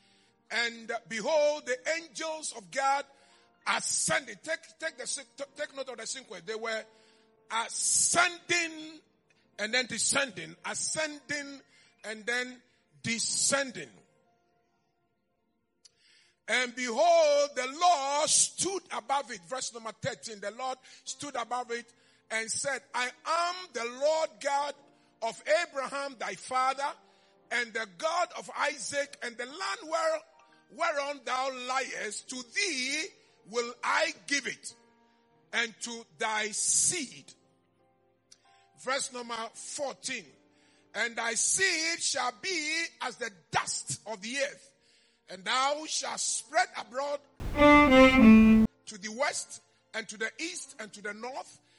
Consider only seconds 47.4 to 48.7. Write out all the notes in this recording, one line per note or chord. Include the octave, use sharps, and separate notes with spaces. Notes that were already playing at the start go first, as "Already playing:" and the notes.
D4
C4
A3